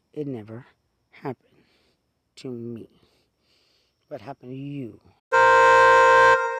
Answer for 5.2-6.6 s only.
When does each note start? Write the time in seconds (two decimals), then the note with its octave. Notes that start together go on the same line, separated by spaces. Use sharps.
5.32 A#4 C5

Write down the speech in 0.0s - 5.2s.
It never happened to me. What happened to you